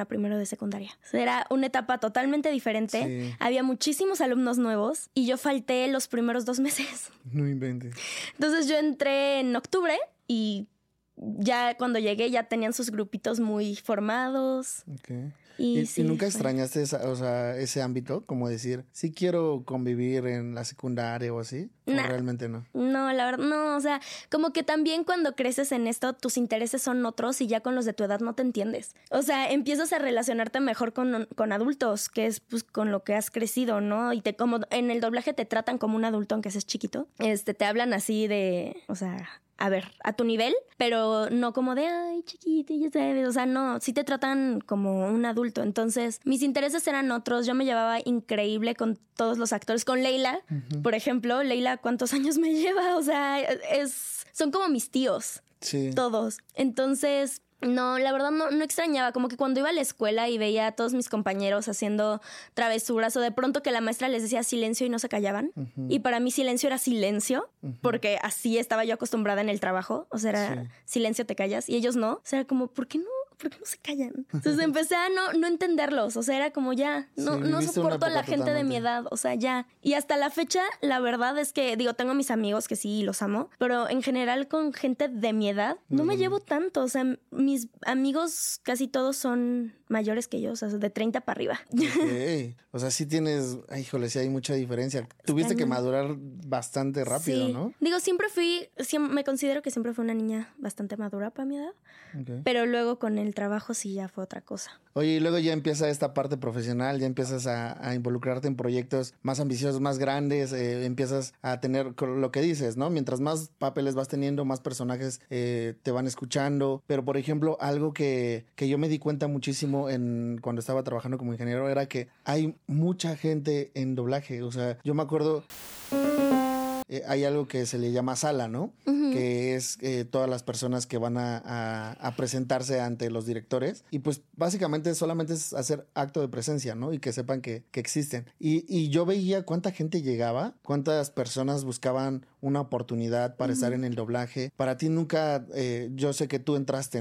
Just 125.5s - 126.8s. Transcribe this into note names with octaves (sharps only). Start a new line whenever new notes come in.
C#4
D4
C#4
C4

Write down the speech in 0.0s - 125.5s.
primero de secundaria. Era una etapa totalmente diferente. Había muchísimos alumnos nuevos y yo falté los primeros dos meses. No inventes. Entonces yo entré en octubre y ya cuando llegué ya tenían sus grupitos muy formados. ¿Y, nunca extrañaste o sea, ese ámbito? Como decir, sí quiero convivir en la secundaria o así. ¿O realmente no? No, la verdad, no. O sea, como que también cuando creces en esto, tus intereses son otros y ya con los de tu edad no te entiendes. O sea, empiezas a relacionarte mejor con, con adultos, que es pues con lo que has crecido, ¿no? Y te como en el doblaje te tratan como un adulto aunque seas chiquito. Este, te hablan así de, o sea, a ver, a tu nivel, pero no como de, ay, chiquito, ya sabes, o sea, no, sí te tratan como un adulto. Entonces, mis intereses eran otros, yo me llevaba increíble con todos los actores, con Leila, por ejemplo, Leila, ¿cuántos años me lleva? O sea, es, son como mis tíos. Sí. Todos. Entonces, no, la verdad no, no extrañaba, como que cuando iba a la escuela y veía a todos mis compañeros haciendo travesuras o de pronto que la maestra les decía silencio y no se callaban. Y para mí silencio era silencio, porque así estaba yo acostumbrada en el trabajo, o sea, era silencio te callas y ellos no. O sea, era como, ¿por qué no? ¿Por qué no se callan? Entonces empecé a no, no entenderlos, o sea, era como ya, no, no soporto a la gente de mi edad, o sea, ya. Y hasta la fecha, la verdad es que, digo, tengo mis amigos que sí los amo, pero en general con gente de mi edad no me llevo tanto, o sea, mis amigos casi todos son mayores que yo, o sea, de 30 para arriba. O sea, sí tienes, híjole, sí hay mucha diferencia. Tuviste que madurar bastante rápido, ¿no? Digo, siempre fui, me considero que siempre fui una niña bastante madura para mi edad, pero luego con el trabajo sí ya fue otra cosa. Oye, y luego ya empieza esta parte profesional, ya empiezas a, involucrarte en proyectos más ambiciosos, más grandes, eh, empiezas a tener lo que dices, ¿no? Mientras más papeles vas teniendo, más personajes eh, te van escuchando. Pero, por ejemplo, algo que, que yo me di cuenta muchísimo en cuando estaba trabajando como ingeniero era que hay mucha gente en doblaje. O sea, yo me acuerdo,